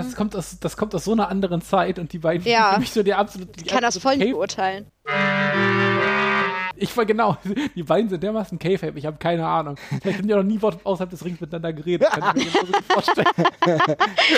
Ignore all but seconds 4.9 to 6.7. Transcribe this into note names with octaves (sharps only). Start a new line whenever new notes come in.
D3 G3 G#4
A#2 G3 G4
C#3 F3 G#3
F#3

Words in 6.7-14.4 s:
Ich war genau, die beiden sind dermaßen K-Fape, ich habe keine Ahnung. Vielleicht haben die auch noch nie außerhalb des Rings miteinander geredet. Kann ich mir genauso gut vorstellen.